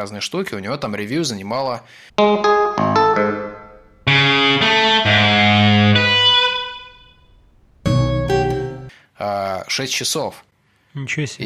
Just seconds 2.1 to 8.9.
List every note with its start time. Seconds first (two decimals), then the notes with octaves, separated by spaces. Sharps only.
2.18 G#3
2.44 G#4
2.78 G#1
2.96 A4
3.16 G#2
4.07 C#3
4.61 A3
5.06 G#2
5.96 B4
7.86 B1 D#3 C#5
8.28 F#3 G4
8.50 C3